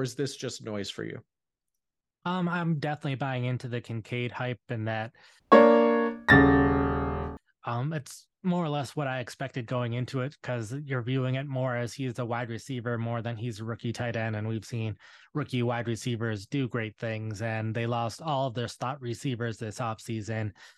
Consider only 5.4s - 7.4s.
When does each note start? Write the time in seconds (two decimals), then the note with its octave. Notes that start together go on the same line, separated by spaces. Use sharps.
5.52 A#3 D4 C#5
6.29 D#1 C#3 A6 A#6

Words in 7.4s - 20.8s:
um, it's more or less what I expected going into it because you're viewing it more as he's a wide receiver more than he's a rookie tight end. And we've seen rookie wide receivers do great things. And they lost all of their slot receivers this offseason